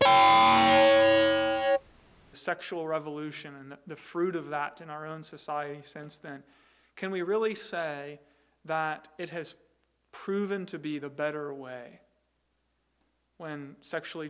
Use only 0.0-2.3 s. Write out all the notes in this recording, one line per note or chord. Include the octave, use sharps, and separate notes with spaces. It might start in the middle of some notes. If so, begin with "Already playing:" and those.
C#5 G5